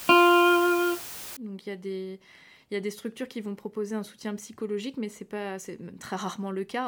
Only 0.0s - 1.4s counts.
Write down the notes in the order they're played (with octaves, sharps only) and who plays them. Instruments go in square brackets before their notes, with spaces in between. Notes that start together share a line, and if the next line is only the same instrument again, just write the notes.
[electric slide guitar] F4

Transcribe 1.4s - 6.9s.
Donc il y a des structures qui vont proposer un soutien psychologique, mais c'est pas, très rarement le cas.